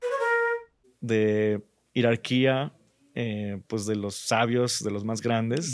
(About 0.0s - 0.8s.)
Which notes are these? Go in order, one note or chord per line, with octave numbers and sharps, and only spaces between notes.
B4
C#5
A#4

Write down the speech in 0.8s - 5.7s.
de jerarquía, eh, pues de los sabios, de los más grandes.